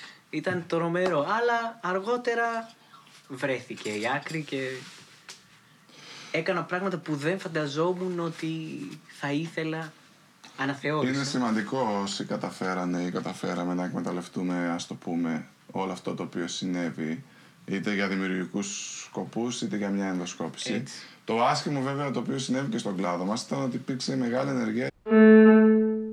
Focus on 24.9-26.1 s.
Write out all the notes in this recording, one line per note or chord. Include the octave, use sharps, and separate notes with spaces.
A3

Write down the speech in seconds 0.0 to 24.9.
ήταν τρομερό. Αλλά αργότερα βρέθηκε η άκρη και έκανα πράγματα που δεν φανταζόμουν ότι θα ήθελα αναθεώρηση. Είναι σημαντικό όσοι καταφέρανε ή καταφέραμε να εκμεταλλευτούμε, ας το πούμε, όλο αυτό το οποίο συνέβη είτε για δημιουργικούς σκοπούς είτε για μια ενδοσκόπηση. Έτσι. Το άσχημο βέβαια το οποίο συνέβη και στον κλάδο μας ήταν ότι υπήρξε μεγάλη ενεργεία